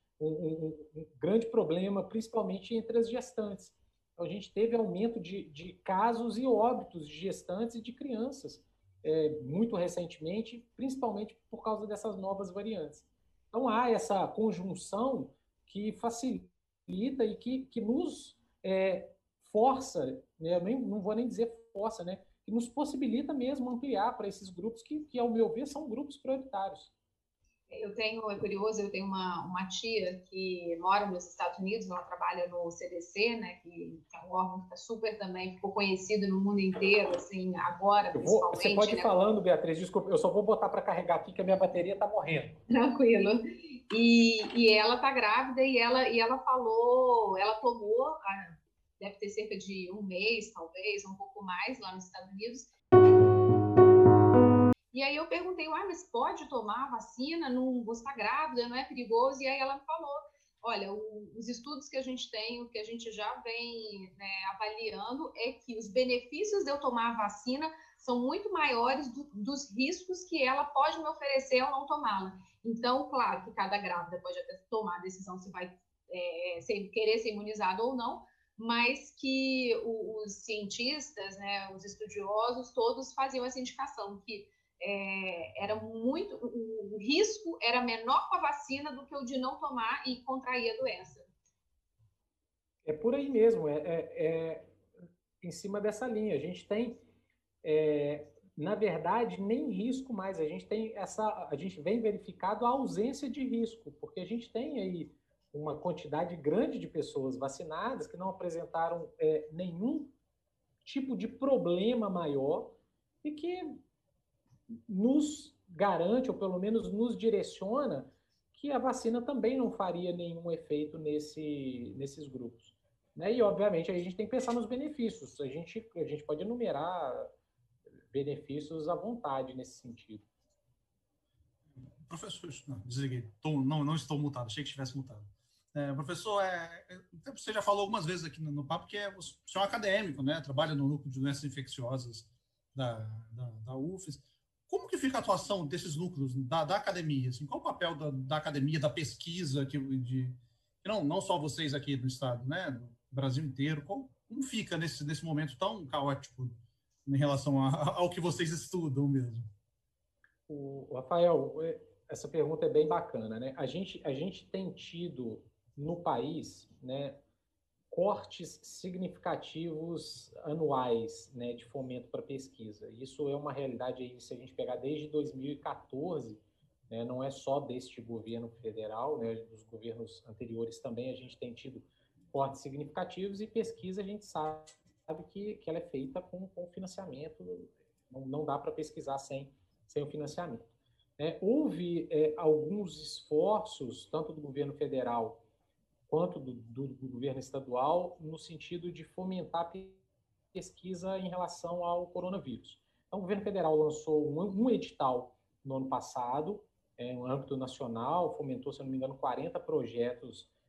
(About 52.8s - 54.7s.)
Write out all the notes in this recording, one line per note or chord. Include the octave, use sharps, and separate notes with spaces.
G#2 F#4
G#2
G#2
G#2 F#4
G#2
B3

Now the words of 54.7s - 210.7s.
E aí eu perguntei, ah, mas pode tomar vacina? Não, você está grávida, não é perigoso? E aí ela me falou Olha, o, os estudos que a gente tem, o que a gente já vem né, avaliando é que os benefícios de eu tomar a vacina são muito maiores do, dos riscos que ela pode me oferecer ao não tomá-la. Então, claro que cada grávida pode até tomar a decisão se vai é, se, querer ser imunizado ou não, mas que os cientistas, né, os estudiosos, todos faziam essa indicação que é, era muito o, o, risco era menor com a vacina do que o de não tomar e contrair a doença. É por aí mesmo, é, é, é em cima dessa linha. A gente tem, é, na verdade, nem risco mais. A gente tem essa, a gente vem verificado a ausência de risco, porque a gente tem aí uma quantidade grande de pessoas vacinadas que não apresentaram é, nenhum tipo de problema maior e que nos garante, ou pelo menos nos direciona, que a vacina também não faria nenhum efeito nesse, nesses grupos. Né? E, obviamente, a gente tem que pensar nos benefícios. A gente, a gente pode enumerar benefícios à vontade nesse sentido. Professor, não, desliguei. Tô, não, não estou mutado, achei que estivesse mutado. É, professor, é, é, você já falou algumas vezes aqui no, no papo que é, senhor é acadêmico, né? trabalha no núcleo de doenças infecciosas da, da, da UFES. Como que fica a atuação desses núcleos da, da academia? Assim, qual o papel da, da academia, da pesquisa, que, de, não, não só vocês aqui do Estado, né, do Brasil inteiro, qual, como fica nesse, nesse momento tão caótico em relação a, ao que vocês estudam mesmo? O, Rafael, é, essa pergunta é bem bacana, né? A gente, a gente tem tido no país, né, cortes significativos anuais né, de fomento para pesquisa. Isso é uma realidade aí, se a gente pegar desde 2014, né, não é só deste governo federal, né, dos governos anteriores também a gente tem tido cortes significativos e pesquisa a gente sabe que, que ela é feita com, com financiamento, não, não dá para pesquisar sem, sem o financiamento. É, houve é, alguns esforços, tanto do governo federal quanto do, do, do governo estadual, no sentido de fomentar pesquisa em relação ao coronavírus. Então, o governo federal lançou um, um edital no ano passado, é, no âmbito nacional, fomentou, se não me engano, 40 projetos